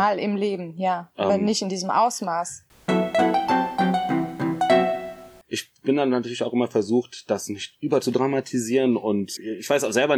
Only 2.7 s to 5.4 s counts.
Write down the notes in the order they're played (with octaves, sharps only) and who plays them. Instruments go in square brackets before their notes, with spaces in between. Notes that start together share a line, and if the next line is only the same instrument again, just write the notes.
[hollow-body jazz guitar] F#2 F#3 B3 E4 A4 [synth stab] E5
[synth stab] E5
[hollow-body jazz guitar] F#2 F#3 B3 E4 A4 [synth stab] F#5
[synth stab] G5
[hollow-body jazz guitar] F#2 F#3 C4 G4 [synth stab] A5
[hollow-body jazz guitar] F#2 F#3 C4 G4 [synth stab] G5
[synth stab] F#5
[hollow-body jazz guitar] C2 C3 E3
C2 C3 E3
[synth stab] F#5
[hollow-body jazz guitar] B2 F#3 C4 F#4 [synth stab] E5